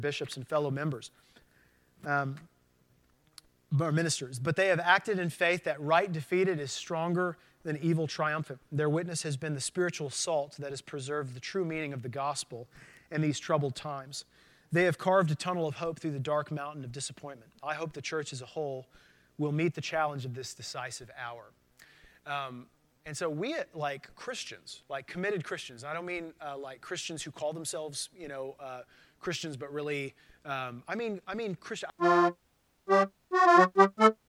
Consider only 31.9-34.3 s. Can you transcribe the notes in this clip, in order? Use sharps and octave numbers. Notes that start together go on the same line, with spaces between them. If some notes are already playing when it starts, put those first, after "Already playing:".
F3 F4
G3 G4
F#4
F4
F#3 F#4
G3 G4
A3 A4